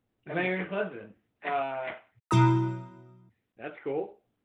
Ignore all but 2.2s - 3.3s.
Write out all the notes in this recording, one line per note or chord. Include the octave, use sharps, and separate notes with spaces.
B2 F#3 E4 A#5 D#6